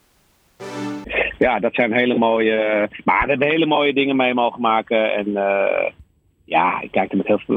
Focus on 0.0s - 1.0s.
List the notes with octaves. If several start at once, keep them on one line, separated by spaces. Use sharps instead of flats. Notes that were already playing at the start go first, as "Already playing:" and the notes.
B2 G3 D4 A4